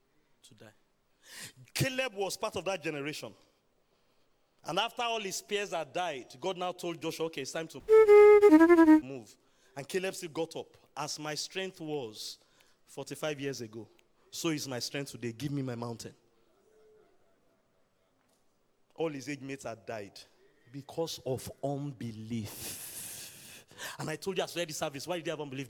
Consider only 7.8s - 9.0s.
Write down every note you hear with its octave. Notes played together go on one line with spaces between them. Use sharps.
A4
G#4
G#4
D#4
E4
F4
E4
D#4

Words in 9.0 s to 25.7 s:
move. And Caleb still got up. As my strength was 45 years ago, so is my strength today. Give me my mountain. All his age mates had died because of unbelief. And I told you as well this service, why did they have unbelief?